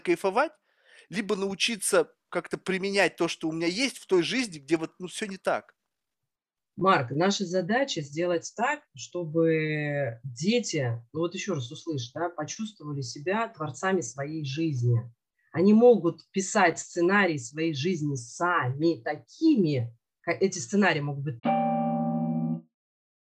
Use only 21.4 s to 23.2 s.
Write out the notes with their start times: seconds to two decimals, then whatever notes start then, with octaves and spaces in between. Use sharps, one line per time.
21.45 E2 A#3 C#5 D5 G5